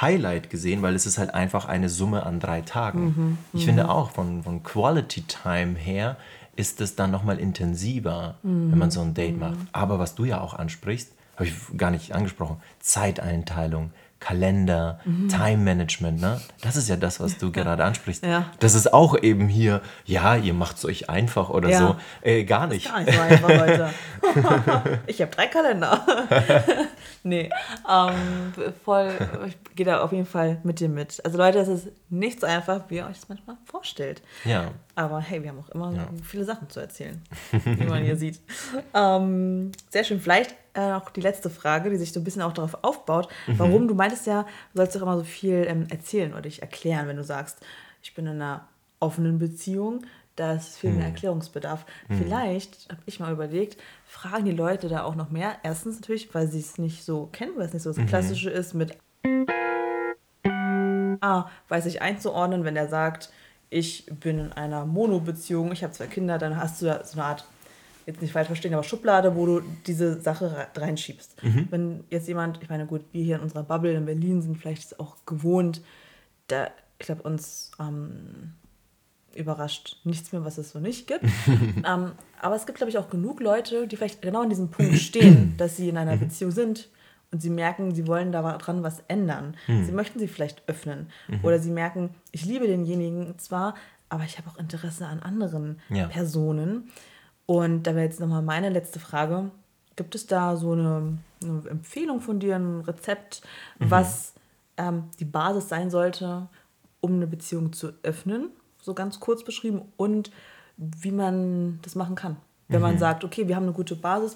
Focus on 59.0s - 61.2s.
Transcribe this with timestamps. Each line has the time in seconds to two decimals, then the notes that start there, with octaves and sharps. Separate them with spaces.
59.25 C4
59.48 F4 A#4 B4 F5 G#5
60.45 G3 G4 F#5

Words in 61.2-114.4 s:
ah, weiß ich einzuordnen, wenn er sagt, ich bin in einer Mono-Beziehung, ich habe zwei Kinder, dann hast du da so eine Art, jetzt nicht falsch verstehen, aber Schublade, wo du diese Sache reinschiebst. Wenn jetzt jemand, ich meine, gut, wir hier in unserer Bubble in Berlin sind vielleicht auch gewohnt, da, ich glaube, uns ähm, überrascht nichts mehr, was es so nicht gibt. ähm, aber es gibt, glaube ich, auch genug Leute, die vielleicht genau an diesem Punkt stehen, dass sie in einer Beziehung sind und sie merken, sie wollen daran was ändern. Sie möchten sie vielleicht öffnen. Oder sie merken, ich liebe denjenigen zwar, aber ich habe auch Interesse an anderen Ja. Personen. Und da wäre jetzt nochmal meine letzte Frage. Gibt es da so eine, eine Empfehlung von dir, ein Rezept, was ähm, die Basis sein sollte, um eine Beziehung zu öffnen? So ganz kurz beschrieben. Und wie man das machen kann. Wenn man sagt, okay, wir haben eine gute Basis,